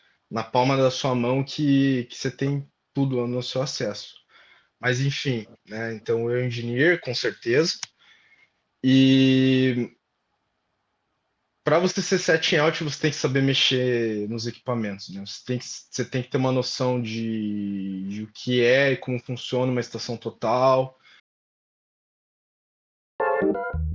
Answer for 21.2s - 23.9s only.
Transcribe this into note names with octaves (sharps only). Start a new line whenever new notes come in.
G#4 A4 C5 C#5 F5 A5
G3 D#4 G4 A4
B4 F5
D#2